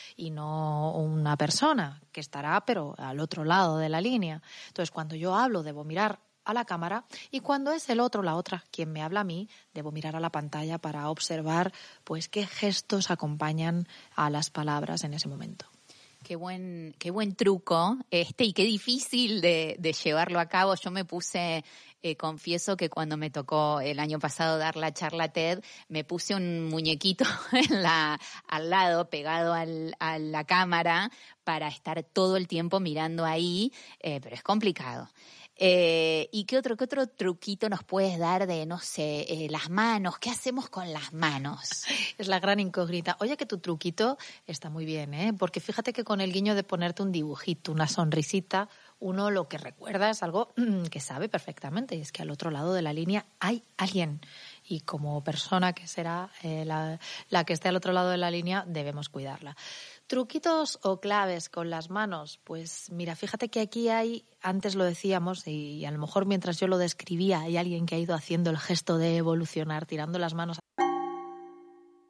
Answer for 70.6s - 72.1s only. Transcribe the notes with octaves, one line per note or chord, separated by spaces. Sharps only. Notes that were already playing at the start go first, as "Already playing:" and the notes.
D4 F4 G5 C#6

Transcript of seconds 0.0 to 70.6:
y no una persona que estará pero al otro lado de la línea. Entonces cuando yo hablo debo mirar a la cámara y cuando es el otro, la otra, quien me habla a mí, debo mirar a la pantalla para observar pues qué gestos acompañan a las palabras en ese momento. Qué buen, qué buen truco, este, y qué difícil de, de llevarlo a cabo. Yo me puse, eh, confieso que cuando me tocó el año pasado dar la charla TED, me puse un muñequito en la, al lado, pegado al, a la cámara, para estar todo el tiempo mirando ahí, eh, pero es complicado. Eh, ¿Y qué otro, qué otro truquito nos puedes dar de, no sé, eh, las manos? ¿Qué hacemos con las manos? Es la gran incógnita. Oye, que tu truquito está muy bien, ¿eh? Porque fíjate que con el guiño de ponerte un dibujito, una sonrisita, uno lo que recuerda es algo que sabe perfectamente, y es que al otro lado de la línea hay alguien. Y como persona que será eh, la, la que esté al otro lado de la línea, debemos cuidarla. ¿Truquitos o claves con las manos? Pues mira, fíjate que aquí hay, antes lo decíamos, y a lo mejor mientras yo lo describía, hay alguien que ha ido haciendo el gesto de evolucionar, tirando las manos